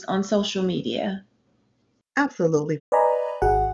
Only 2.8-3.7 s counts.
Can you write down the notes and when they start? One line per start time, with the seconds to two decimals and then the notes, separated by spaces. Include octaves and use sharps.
2.92 B4 D5 D#5 G#5 A#5 B5
3.42 G#1 F#4 G#4 F#5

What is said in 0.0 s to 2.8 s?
on social media? Absolutely.